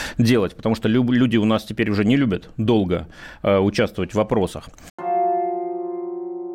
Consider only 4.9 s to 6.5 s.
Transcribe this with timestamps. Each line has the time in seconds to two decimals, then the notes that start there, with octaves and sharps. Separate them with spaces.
4.98 F3 F#3 F4 C5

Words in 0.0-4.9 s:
делать, потому что люди у нас теперь уже не любят долго э, участвовать участвовать в вопросах.